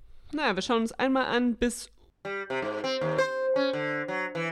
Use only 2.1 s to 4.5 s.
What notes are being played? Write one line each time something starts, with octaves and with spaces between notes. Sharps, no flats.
G3
C3
G#2
C4
D#2
C5
C#4
D3
F#3
E3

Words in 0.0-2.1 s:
Naja, wir schauen uns einmal an bis